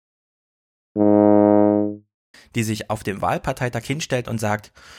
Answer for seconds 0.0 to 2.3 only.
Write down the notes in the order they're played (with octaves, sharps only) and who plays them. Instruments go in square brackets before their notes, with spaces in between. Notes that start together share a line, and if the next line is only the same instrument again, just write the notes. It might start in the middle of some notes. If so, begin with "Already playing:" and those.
[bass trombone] G#2